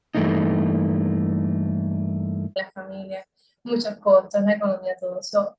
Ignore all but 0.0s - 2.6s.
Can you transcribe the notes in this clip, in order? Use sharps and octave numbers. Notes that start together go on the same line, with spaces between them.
G2 A#2 E3 A3 A#3 D#4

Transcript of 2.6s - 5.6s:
la familia, muchos costos, la economía, todo. So,